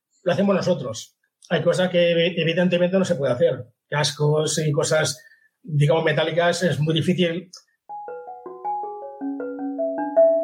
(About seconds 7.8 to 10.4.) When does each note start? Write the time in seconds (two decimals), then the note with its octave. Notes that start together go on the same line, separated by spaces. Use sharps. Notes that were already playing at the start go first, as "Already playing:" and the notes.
7.89 G#5
8.08 B4
8.27 F#5
8.46 F#4
8.65 G#5
8.83 G#4
9.02 C#5
9.21 C#4
9.40 B4
9.59 C#4
9.78 E5
9.98 D4
10.17 E5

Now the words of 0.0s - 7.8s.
lo hacemos nosotros. Hay cosas que evidentemente no se puede hacer. Cascos y cosas, digamos, metálicas es muy difícil,